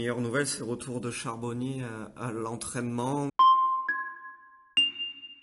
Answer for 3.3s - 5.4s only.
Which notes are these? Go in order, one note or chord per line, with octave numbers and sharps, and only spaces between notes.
C6
G#6
F7